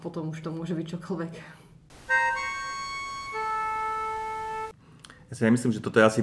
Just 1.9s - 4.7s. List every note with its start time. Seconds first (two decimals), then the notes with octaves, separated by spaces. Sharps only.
2.10 C5 A#5
2.36 C#6
3.34 A4